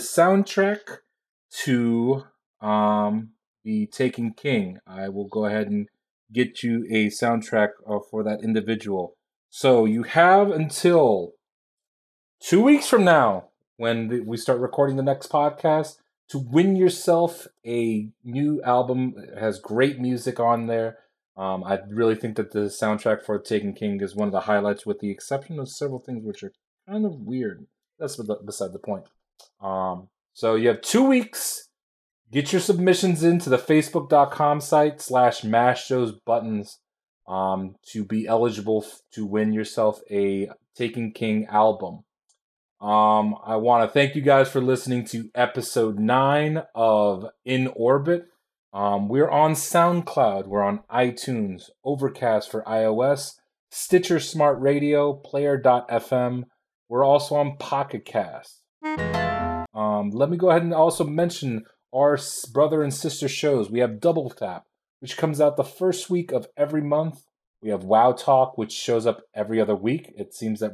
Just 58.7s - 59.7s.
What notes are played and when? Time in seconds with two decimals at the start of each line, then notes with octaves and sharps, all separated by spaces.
58.84 D#4
58.97 F1 E3 G#3 A#6
59.14 E4 F4 A5
59.37 E2